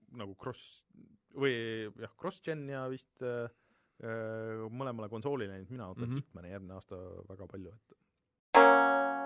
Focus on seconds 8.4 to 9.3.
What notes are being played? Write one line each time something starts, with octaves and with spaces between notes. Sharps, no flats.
F#3 A#3 C#4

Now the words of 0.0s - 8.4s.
nagu cross või jah, cross-gen ja vist äh, äh, mõlemale konsoolile, nii et mina ootan mm. -hmm. Hitmani järgmine aasta väga palju, et